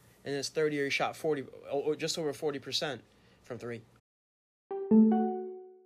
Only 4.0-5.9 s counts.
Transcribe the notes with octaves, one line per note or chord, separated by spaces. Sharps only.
G4
A3 A4
F#4 F#5